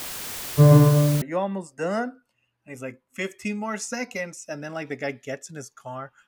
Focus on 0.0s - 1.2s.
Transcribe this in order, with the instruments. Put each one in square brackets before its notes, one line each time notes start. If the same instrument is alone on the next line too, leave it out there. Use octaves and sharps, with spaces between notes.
[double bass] D3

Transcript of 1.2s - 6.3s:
you almost done?" And he's like, 15 more seconds. And then like the guy gets in his car,